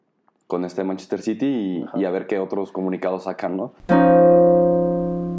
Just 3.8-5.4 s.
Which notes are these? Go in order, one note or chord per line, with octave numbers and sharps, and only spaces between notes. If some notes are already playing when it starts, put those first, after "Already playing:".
F3 C#4 D#4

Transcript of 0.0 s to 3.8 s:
con este Manchester City y, a ver qué otros comunicados sacan, ¿no?